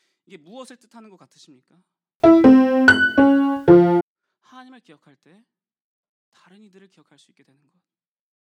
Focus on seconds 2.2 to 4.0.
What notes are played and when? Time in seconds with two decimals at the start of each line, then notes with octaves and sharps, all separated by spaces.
2.24 E4
2.44 C4
2.88 F#6
3.18 C#4
3.68 F3